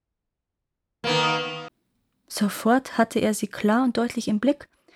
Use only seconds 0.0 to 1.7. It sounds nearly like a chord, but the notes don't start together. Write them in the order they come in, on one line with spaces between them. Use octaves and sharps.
A#3 B3 D#3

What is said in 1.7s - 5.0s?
Sofort hatte er sie klar und deutlich im Blick,